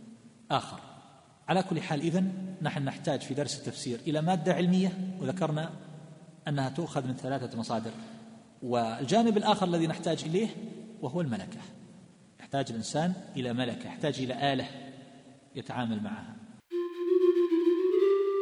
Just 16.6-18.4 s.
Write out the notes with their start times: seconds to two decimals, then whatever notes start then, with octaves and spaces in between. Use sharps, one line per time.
16.71 F4
16.92 F4
17.07 F#4
17.20 F4
17.35 F4
17.50 E4
17.59 F#4
17.64 F4
17.77 F#4
17.91 G#4
17.98 G4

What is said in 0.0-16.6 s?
آخر. على كل حال إذن نحن نحتاج في درس التفسير إلى مادة علمية وذكرنا أنها تؤخذ من ثلاثة مصادر والجانب الآخر الذي نحتاج إليه وهو الملكة. يحتاج الإنسان إلى ملكة يحتاج إلى آلة يتعامل معها.